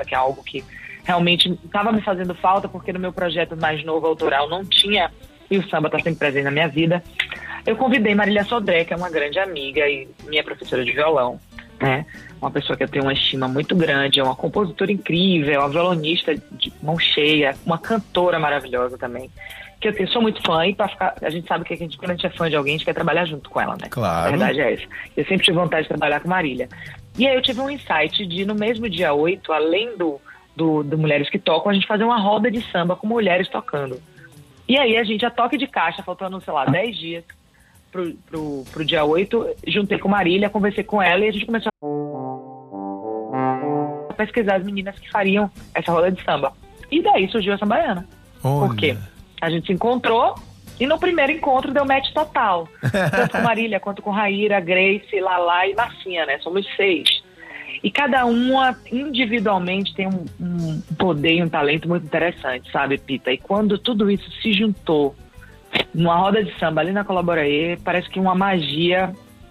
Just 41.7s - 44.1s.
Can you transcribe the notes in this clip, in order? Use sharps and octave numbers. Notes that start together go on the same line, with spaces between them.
D3
C3
G2
A2
C3
D3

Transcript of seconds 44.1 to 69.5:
a pesquisar as meninas que fariam essa roda de samba. E daí surgiu a Sambaiana. Por quê? A gente se encontrou e no primeiro encontro deu match total. Tanto com Marília quanto com Raíra, Grace, Lala e Marcinha, né? Somos seis. E cada uma individualmente tem um, um poder e um talento muito interessante, sabe, Pita? E quando tudo isso se juntou numa roda de samba ali na Colaboraê, parece que uma magia